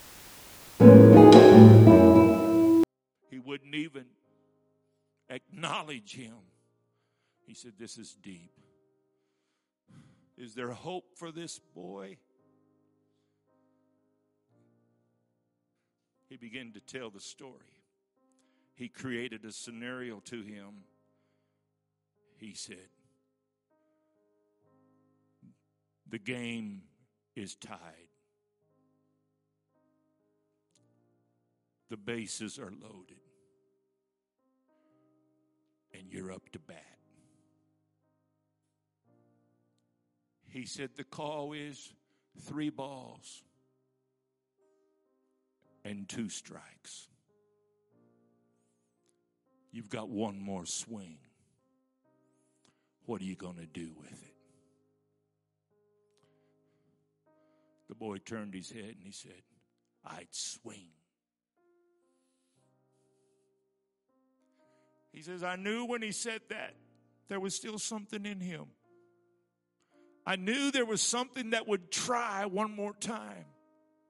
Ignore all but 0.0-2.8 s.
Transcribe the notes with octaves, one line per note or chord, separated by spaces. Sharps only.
A2 F3 G#3 A#3 B3 C#4
D#4 F4 F#4 G#4
F#4 C5 C#5 E5 G5
A2 G3
F#2 E4
E4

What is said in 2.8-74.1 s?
He wouldn't even acknowledge him. He said, This is deep. Is there hope for this boy? He began to tell the story. He created a scenario to him. He said, The game is tied. The bases are loaded. And you're up to bat. He said, The call is three balls and two strikes. You've got one more swing. What are you going to do with it? The boy turned his head and he said, I'd swing. He says, I knew when he said that there was still something in him. I knew there was something that would try one more time.